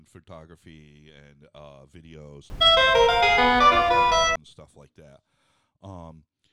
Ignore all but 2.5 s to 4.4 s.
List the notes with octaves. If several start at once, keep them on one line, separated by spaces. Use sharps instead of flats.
E5
C5
A#4
F5
G#4
B3
D5
F4
B4
E5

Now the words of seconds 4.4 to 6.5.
and stuff like that. Um,